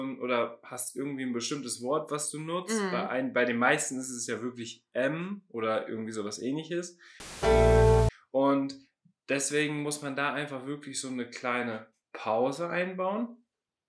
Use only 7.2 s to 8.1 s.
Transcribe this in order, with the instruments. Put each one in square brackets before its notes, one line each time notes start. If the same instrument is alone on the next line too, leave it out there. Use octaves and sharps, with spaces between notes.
[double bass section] A#1 [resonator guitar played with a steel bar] G3 A3 [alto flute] A4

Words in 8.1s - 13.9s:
und deswegen muss man da einfach wirklich so eine kleine Pause einbauen